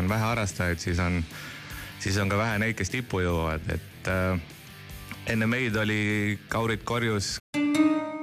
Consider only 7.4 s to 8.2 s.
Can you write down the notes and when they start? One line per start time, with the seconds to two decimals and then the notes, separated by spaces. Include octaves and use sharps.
7.54 D4
7.74 D#4